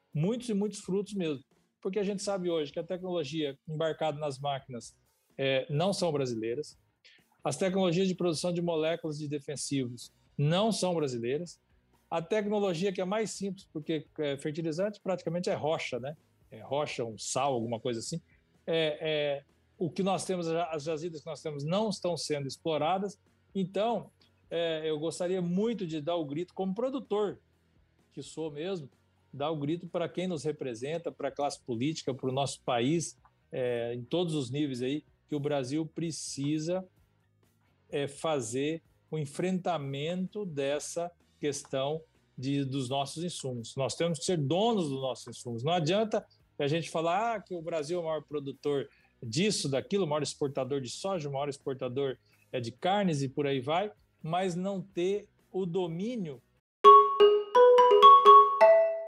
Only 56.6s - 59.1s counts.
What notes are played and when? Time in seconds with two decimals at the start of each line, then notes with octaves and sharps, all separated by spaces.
56.84 G#4 C#6
57.20 G#4
57.55 B4 B5
57.78 B5
57.91 G#4
58.03 C#6
58.25 G#4 C#6
58.61 E5 A5